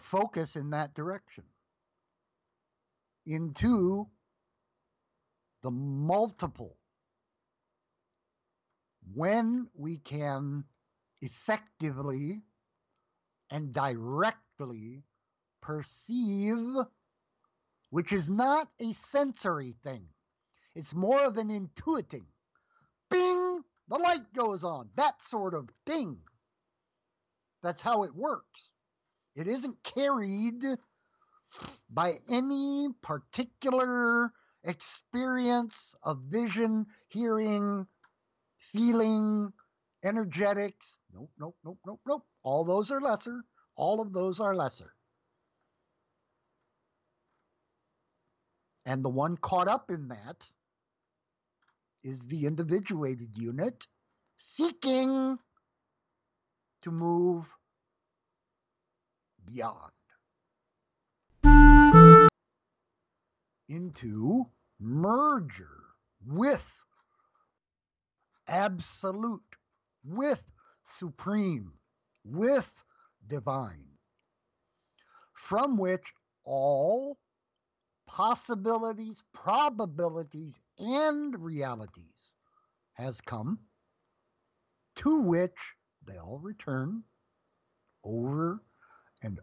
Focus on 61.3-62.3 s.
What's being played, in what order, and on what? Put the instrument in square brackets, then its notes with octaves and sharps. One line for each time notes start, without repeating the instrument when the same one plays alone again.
[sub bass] D#1 [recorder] D4
[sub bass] E3 [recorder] A4